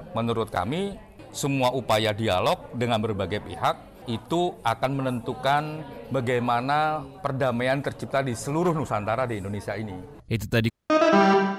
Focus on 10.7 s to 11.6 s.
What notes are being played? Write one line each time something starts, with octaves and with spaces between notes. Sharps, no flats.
D#4
E4
G3